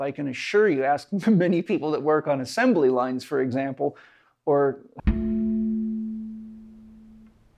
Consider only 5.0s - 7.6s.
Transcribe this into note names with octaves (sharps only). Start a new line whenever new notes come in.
A3 F4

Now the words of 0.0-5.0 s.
I can assure you, ask many people that work on assembly lines, for example, or